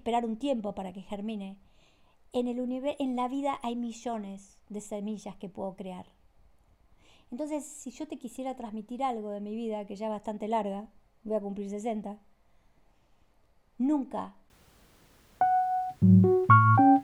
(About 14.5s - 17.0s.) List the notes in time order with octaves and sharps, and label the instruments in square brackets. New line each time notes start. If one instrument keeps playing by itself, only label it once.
[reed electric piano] F#5
G#2 F#3
F#4
A2 C#6 F6
C#4 G5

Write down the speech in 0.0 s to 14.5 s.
esperar un tiempo para que germine, en, el en la vida hay millones de semillas que puedo crear. Entonces, si yo te quisiera transmitir algo de mi vida, que ya es bastante larga, voy a cumplir 60, nunca